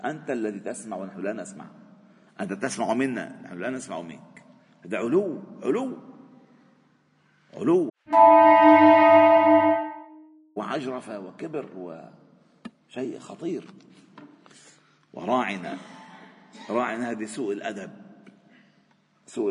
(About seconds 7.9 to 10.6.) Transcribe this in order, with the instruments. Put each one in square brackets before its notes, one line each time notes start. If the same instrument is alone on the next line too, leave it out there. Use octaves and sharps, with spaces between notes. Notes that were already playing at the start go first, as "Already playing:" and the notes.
[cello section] D#4 [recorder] E5 [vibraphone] A5 B5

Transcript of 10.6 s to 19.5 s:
وعجرفة وكبر وشيء خطير. وراعنا راعنا هذه سوء الأدب. سوء